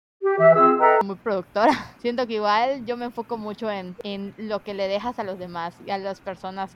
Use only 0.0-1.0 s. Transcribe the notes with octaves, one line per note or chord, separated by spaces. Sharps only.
G4
E3 E5
C4 F4 G#4 E6
A4 B4 D#5 E5 G5 A#5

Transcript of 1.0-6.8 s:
muy productora, siento que igual yo me enfoco mucho en, en lo que le dejas a los demás y a las personas